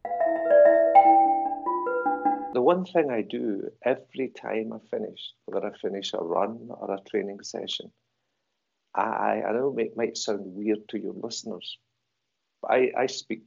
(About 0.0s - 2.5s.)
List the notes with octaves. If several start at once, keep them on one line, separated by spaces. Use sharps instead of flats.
B4 F5
E5
E4
E5
B4
D5
E4 E5
B4
G5
E4
D4
D4
F4
B4
D4
D4